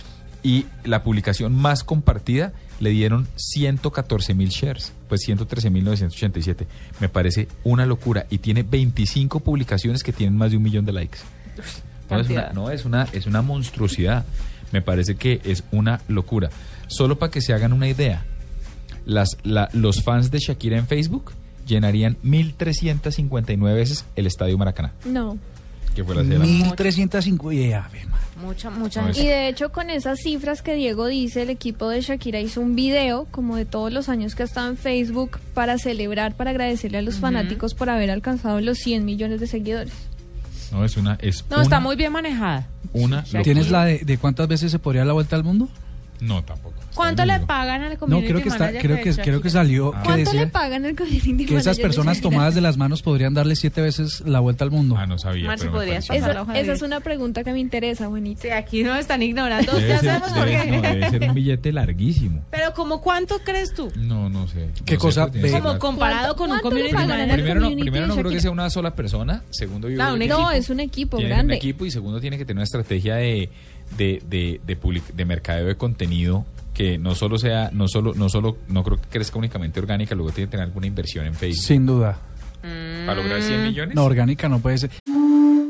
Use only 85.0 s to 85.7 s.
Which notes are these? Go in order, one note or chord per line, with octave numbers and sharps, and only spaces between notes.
C#4
D4